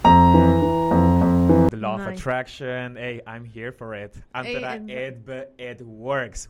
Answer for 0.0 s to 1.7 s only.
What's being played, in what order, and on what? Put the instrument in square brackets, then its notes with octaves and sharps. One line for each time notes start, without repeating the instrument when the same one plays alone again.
[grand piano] F2 A#5
E3
E3
F2
F2
E3